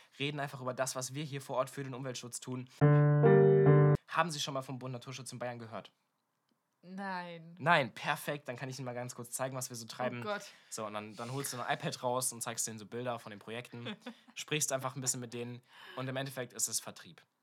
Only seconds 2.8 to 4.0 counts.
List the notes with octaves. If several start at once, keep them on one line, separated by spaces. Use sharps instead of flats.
D3
G3 A#3
D3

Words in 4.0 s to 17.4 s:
Haben Sie schon mal vom Bund Naturschutz in Bayern gehört? Nein. Nein, perfekt, dann kann ich Ihnen mal ganz kurz zeigen, was wir so treiben. Oh Gott. So, und dann, dann holst du ein iPad raus und zeigst denen so Bilder von den Projekten, sprichst einfach ein bisschen mit denen und im Endeffekt ist es Vertrieb.